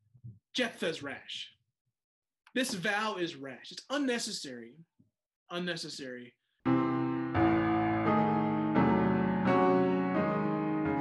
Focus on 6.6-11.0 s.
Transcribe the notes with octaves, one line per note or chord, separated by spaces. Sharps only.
C3 E3 C4
A1 A2 E3
D#3 A3 D#4 G#4
E2 C3 F#3 A3
C3 F#3 C#4 F#4 C#5
D#3 G#3 D#4
C#3